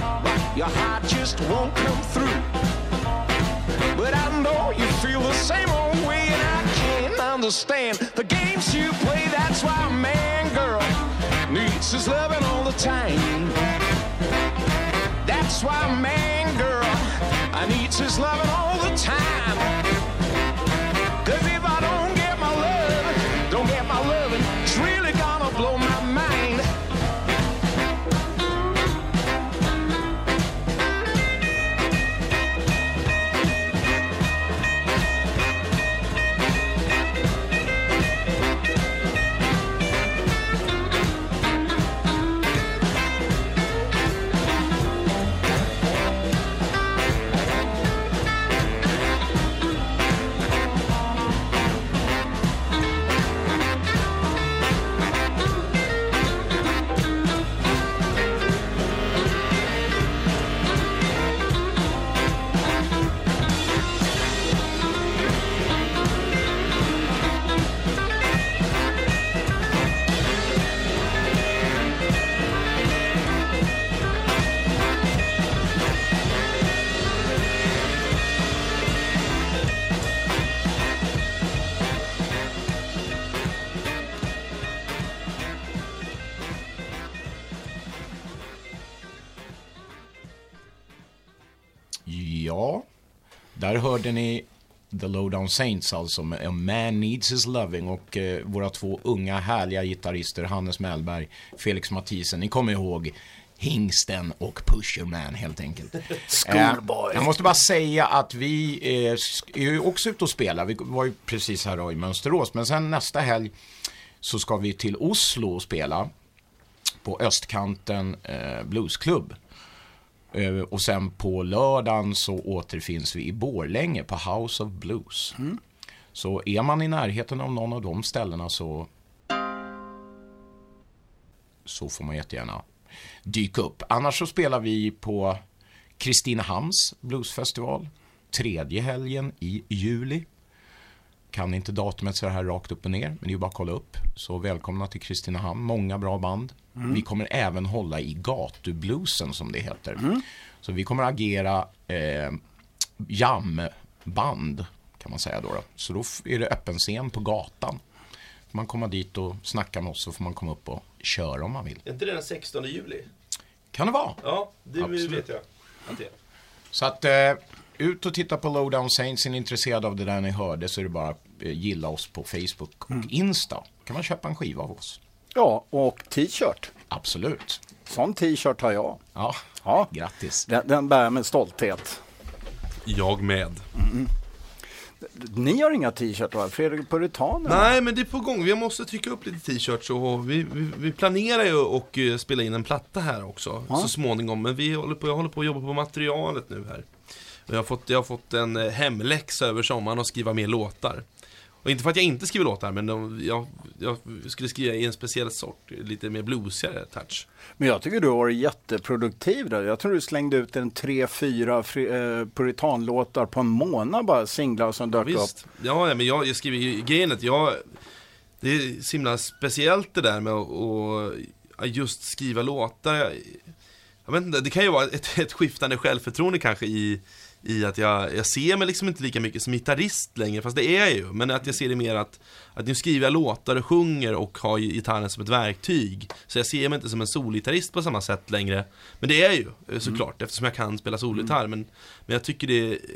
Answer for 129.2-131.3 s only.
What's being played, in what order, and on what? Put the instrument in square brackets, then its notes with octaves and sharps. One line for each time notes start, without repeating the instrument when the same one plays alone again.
[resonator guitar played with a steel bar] G#3 C4 G4 F5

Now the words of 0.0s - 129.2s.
your heart just won't come through. But I know you feel the same old way, and I can't understand the games you play. That's why a man, girl, needs his loving all the time. That's why a man, girl, I needs his loving all the time. Där hörde ni The Lowdown Saints alltså med A Man Needs His Loving och eh, våra två unga härliga gitarrister Hannes Mellberg, Felix Mathisen. Ni kommer ihåg Hingsten och Pusherman helt enkelt. Schoolboy. Eh, jag måste bara säga att vi eh, är ju också ute och spelar. Vi var ju precis här då i Mönsterås, men sen nästa helg så ska vi till Oslo och spela på på Östkanten eh, Bluesklubb. Eh, och sen på lördagen så återfinns vi i Borlänge på House of Blues. Så är man i närheten av någon av de ställena så,